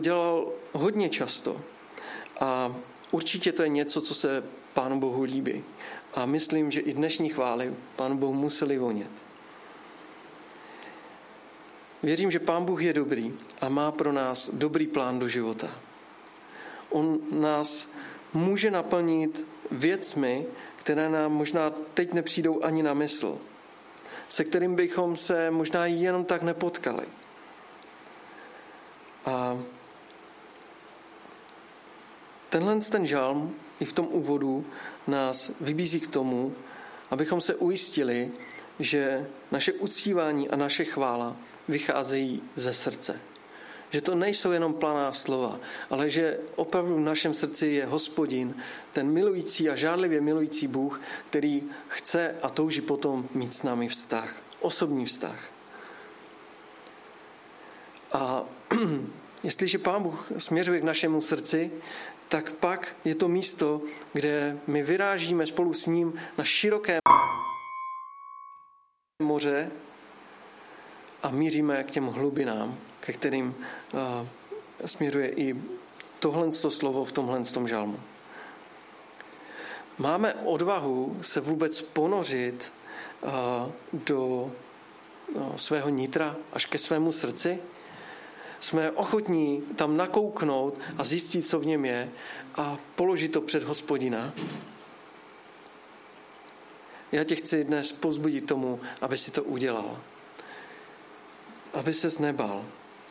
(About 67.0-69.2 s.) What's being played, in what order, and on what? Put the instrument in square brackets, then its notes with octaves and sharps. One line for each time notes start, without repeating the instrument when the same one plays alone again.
[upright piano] C6 C#6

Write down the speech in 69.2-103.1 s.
moře a míříme k těm hlubinám, ke kterým směřuje i tohle slovo v tomhle tom žalmu. Máme odvahu se vůbec ponořit do svého nitra až ke svému srdci? Jsme ochotní tam nakouknout a zjistit, co v něm je a položit to před hospodina? Já tě chci dnes pozbudit tomu, aby si to udělal. Aby se nebal.